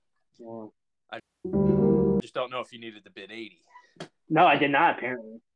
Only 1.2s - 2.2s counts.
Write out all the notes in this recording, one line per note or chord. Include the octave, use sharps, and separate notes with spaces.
F#3
D2 G3
F#3
A#3
E3 G3
G3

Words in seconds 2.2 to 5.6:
just don't know if you needed the bid eighty. No, I did not apparently.